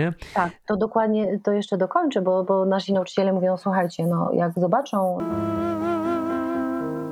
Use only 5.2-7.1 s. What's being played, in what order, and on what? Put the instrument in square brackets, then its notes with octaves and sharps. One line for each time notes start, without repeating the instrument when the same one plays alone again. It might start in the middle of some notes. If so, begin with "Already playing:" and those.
Already playing: [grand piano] F3 G#3 A3 [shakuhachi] E4
[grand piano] G#2
G#2
G#3
C4
C4
C4
D#3